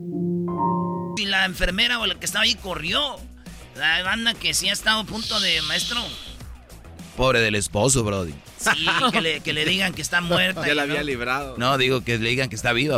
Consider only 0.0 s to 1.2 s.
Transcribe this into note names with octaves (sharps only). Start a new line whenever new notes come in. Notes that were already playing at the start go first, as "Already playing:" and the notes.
Already playing: F3
F3
C6
F3 A#5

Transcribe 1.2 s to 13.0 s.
y la enfermera o la que estaba ahí corrió. La banda que sí ha estado a punto de, maestro. Pobre del esposo, Brody. Sí, que le, que le digan que está muerta. Ya la había librado. No, digo que le digan que está viva,